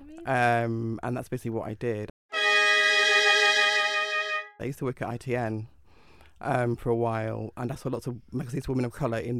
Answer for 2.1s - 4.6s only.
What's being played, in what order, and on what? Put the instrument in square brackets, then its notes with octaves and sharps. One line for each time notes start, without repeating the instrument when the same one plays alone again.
[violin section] G#4 G#6 B6 [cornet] D#5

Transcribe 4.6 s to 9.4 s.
I used to work at ITN um, for a while, and I saw lots of magazines for women of color in